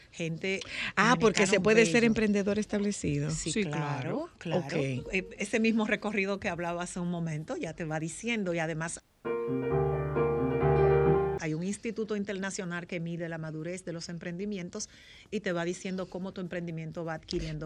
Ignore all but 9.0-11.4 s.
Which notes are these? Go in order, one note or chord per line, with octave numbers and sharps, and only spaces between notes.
A#3 F4 A#4
C3
A#4
D2 G4
D4
A#3 F4 A#4
C3
A#4
D2 G4
A#4
G4
D4
A#4
F3 G4
F4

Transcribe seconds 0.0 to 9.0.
Gente. ah, porque se puede ser emprendedor establecido. Sí, Sí, claro, claro. Eh, Ese mismo recorrido que hablaba hace un momento ya te va diciendo y además